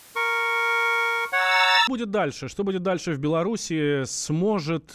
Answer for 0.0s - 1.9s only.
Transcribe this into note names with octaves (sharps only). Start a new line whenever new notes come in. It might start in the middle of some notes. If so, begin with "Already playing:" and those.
A#4 C#6
C#5 F#5 A#5 E6 A6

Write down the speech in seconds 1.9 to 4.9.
будет дальше? Что будет дальше в Беларуси? Сможет,